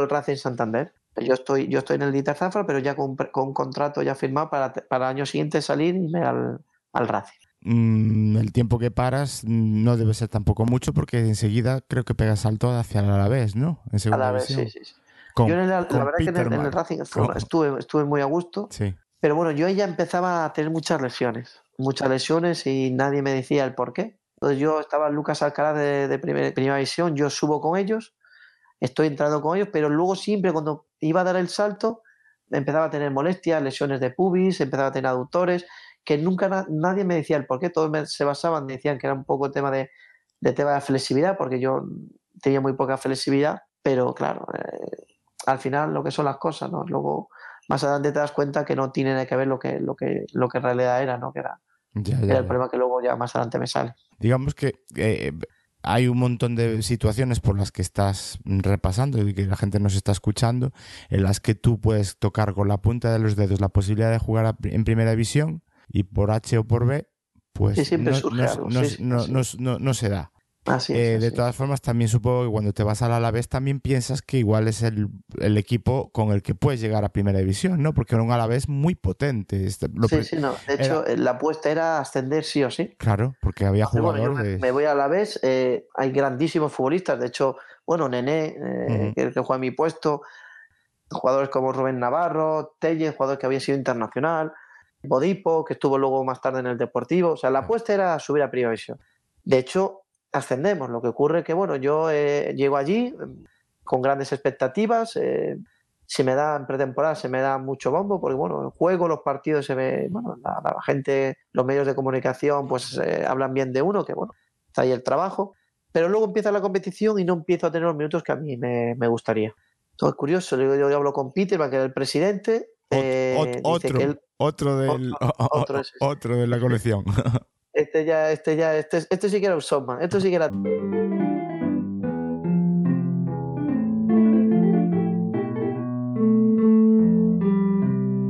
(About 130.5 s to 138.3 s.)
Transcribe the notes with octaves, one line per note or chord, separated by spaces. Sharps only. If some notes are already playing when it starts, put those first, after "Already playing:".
Already playing: G2
A4 C5
G3
F4 A4
E4
E3 D4 F4
F4
E4
G2 B3 D4
E2 B3
F3
C3 C4
E2
D4
A2 C4
A3 F4
E4
D4
C4 E4
F3 F4
G4
D4 F4
A2 E4 G4
B2 E4 G4
A4
E4 G4
B2
A3
A3
F2
G3
C3